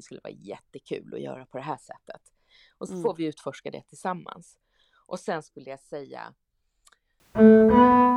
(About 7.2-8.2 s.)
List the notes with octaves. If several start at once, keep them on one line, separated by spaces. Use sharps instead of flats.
A3
B3